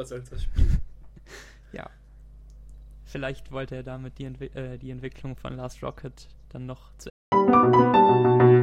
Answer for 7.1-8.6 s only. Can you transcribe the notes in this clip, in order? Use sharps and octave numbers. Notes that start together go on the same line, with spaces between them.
G3 B5
B3
D6
B2
B5
B3
G3 A5
B2
B2
B2